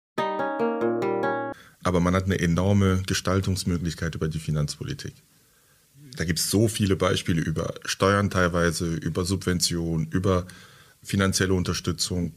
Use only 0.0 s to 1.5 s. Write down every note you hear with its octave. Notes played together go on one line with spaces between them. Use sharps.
G3 D#4
C#4
A#3
A#2
G3
C#4